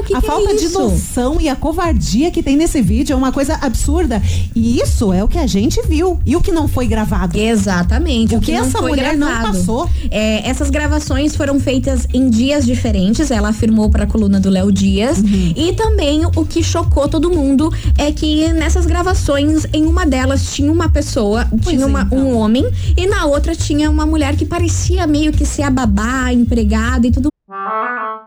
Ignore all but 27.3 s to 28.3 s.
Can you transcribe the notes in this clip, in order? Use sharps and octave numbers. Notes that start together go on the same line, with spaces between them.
G3
A3
B3
A3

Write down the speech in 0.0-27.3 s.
que, a que falta é de isso? noção e a covardia que tem nesse vídeo é uma coisa absurda. E isso é o que a gente viu. E o que não foi gravado. Exatamente. O que não essa mulher não gravado. passou. É, essas gravações foram feitas em dias diferentes, ela afirmou para a coluna do Léo Dias. Uhum. E também o que chocou todo mundo é que nessas gravações, em uma delas tinha uma pessoa, tinha é, uma- então. um homem, e na outra tinha uma mulher que parecia meio que ser a babá, empregada e tudo